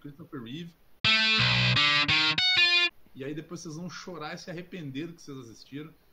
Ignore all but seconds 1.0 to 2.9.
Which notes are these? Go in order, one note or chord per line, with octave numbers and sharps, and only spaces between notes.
A3
B1
D3
D#3
F#5
F4